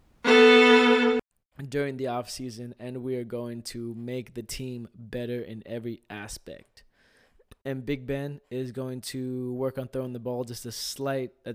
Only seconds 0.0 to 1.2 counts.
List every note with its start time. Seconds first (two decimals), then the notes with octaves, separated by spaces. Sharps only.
0.24 B3 A4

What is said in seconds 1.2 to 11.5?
during the offseason and we are going to make the team better in every aspect. And Big Ben is going to work on throwing the ball just a slight, a